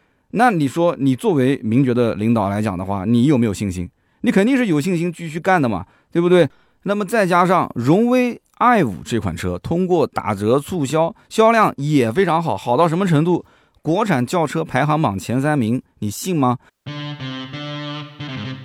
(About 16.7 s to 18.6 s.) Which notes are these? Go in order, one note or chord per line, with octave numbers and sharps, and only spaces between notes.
D3
C3
D3
D3
C3
G#2
C3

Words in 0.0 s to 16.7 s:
那你说你作为名爵的领导来讲的话，你有没有信心？你肯定是有信心继续干的嘛，对不对？那么再加上荣威 i 五这款车通过打折促销，销量也非常好，好到什么程度？国产轿车排行榜前三名，你信吗？